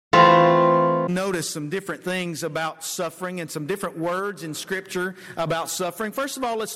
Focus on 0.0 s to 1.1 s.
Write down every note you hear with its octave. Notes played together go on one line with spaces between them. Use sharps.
E3 A3 C4 F4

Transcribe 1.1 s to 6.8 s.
notice some different things about suffering and some different words in Scripture about suffering. First of all, let's